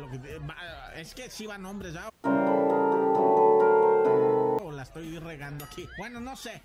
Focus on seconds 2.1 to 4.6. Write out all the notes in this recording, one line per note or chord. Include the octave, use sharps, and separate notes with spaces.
C#3 E3 G3 A#4 C5
A4 B4
G#4 A#4
G4 A4
D3 F#3 A3 A4 B4
A4 B4
A#4 C5
A#4 C5
C3 D#3 G#3 A4 B4